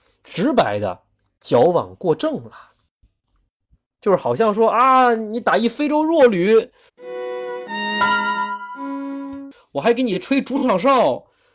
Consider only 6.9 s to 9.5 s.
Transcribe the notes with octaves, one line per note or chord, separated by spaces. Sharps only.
F#4 B4
G#3 A#5
B5 F6
C#4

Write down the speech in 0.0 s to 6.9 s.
直白的矫枉过正了，就是好像说啊你打一非洲弱旅。